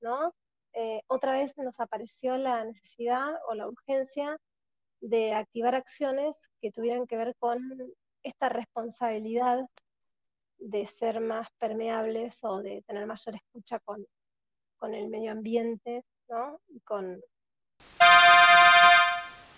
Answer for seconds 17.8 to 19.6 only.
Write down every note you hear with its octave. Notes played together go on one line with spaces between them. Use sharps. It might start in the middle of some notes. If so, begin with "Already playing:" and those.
F5 C6 D#6 G6 A6 D7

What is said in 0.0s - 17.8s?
¿no? Eh, otra vez nos apareció la necesidad o la urgencia de activar acciones que tuvieran que ver con esta responsabilidad de ser más permeables o de tener mayor escucha con, con el medio ambiente, ¿no? Y, con,